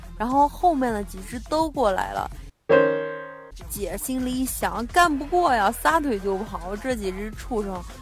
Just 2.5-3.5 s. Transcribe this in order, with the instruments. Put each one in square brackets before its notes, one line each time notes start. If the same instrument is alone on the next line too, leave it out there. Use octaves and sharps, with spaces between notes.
[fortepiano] D#3 C#4 C5